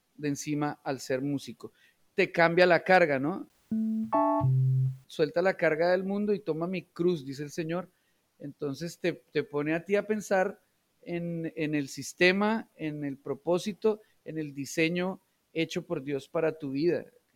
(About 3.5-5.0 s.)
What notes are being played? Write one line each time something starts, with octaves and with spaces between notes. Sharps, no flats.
A3
D4 E5 G#5 A5 C#6
C3